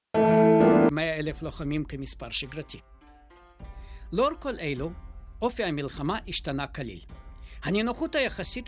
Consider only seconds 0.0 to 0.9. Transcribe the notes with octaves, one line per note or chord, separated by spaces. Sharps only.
E3 A3
G3 A#3 B3 D4 F4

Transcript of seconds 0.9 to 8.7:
מאה אלף לוחמים כמספר שגרתי. לאור כל אלו, אופי המלחמה השתנה כליל. הנינוחות היחסית